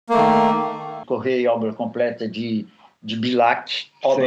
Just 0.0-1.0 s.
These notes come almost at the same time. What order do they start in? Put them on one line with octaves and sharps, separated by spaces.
A#3 A3 D#3